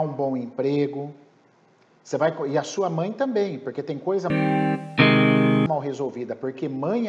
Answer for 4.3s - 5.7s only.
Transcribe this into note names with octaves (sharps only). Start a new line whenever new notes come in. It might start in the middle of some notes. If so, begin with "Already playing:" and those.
Already playing: D#3 G3 C4 G4
C3 D#3 G#3